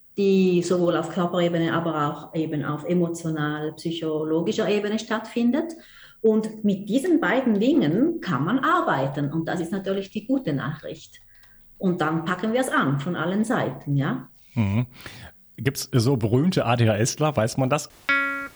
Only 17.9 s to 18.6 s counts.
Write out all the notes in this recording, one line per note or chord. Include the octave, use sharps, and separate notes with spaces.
C#4